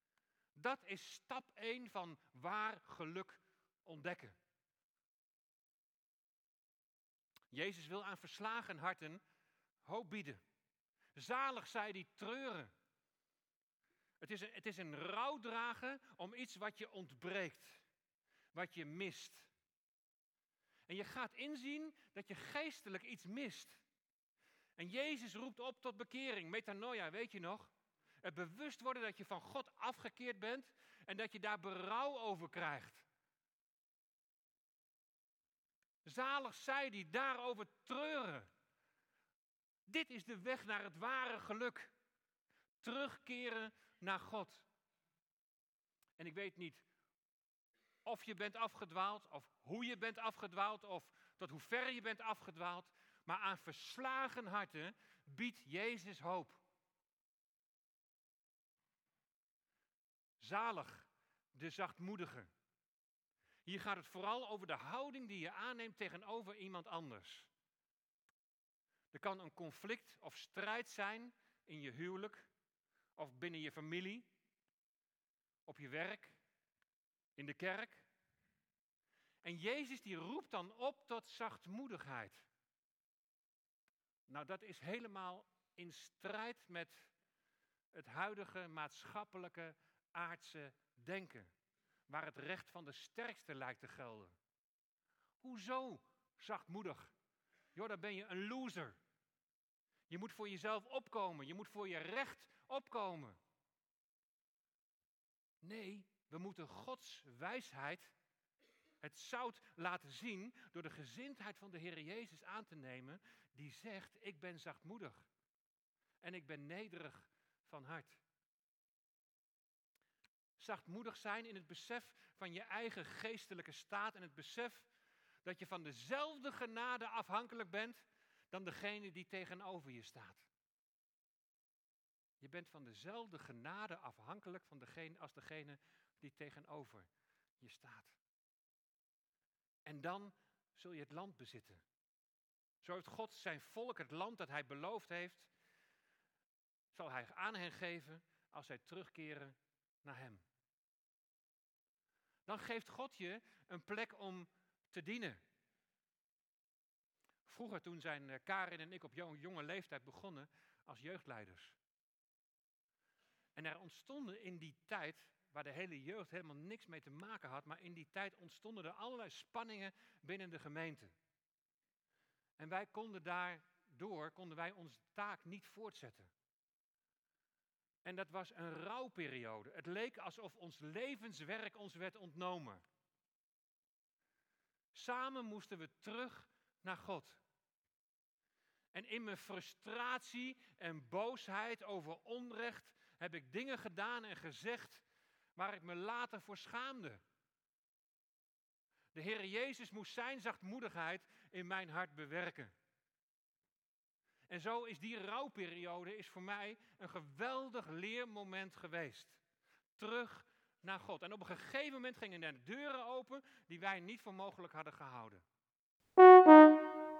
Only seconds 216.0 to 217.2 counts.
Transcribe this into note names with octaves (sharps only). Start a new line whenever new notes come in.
F#4
D#4